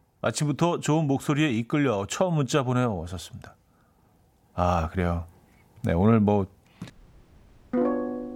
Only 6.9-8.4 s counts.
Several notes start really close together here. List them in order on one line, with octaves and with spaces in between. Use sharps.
B3 F4 D4 C#5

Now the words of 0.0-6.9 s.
아침부터 좋은 목소리에 이끌려 처음 문자 보내요. 왔었습니다. 아, 그래요. 네, 오늘 뭐